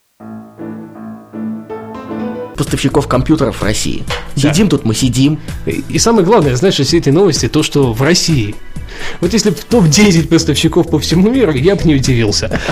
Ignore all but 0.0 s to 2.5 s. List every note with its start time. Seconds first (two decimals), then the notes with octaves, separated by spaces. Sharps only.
0.20 A1
0.57 A2 E3 A3 D4
0.95 A1
1.33 A2 E3 A3 D4
1.70 A1 A3 A4
1.94 C4 C5
2.07 A2 E3 A3 D4
2.19 B3 B4
2.35 B4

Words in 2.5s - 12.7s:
поставщиков компьютеров в России. Да. Сидим тут, мы сидим. И и самое главное, знаешь, из всей этой новости, то, что в России. Вот если бы в топ-10 поставщиков по всему миру, я бы не удивился.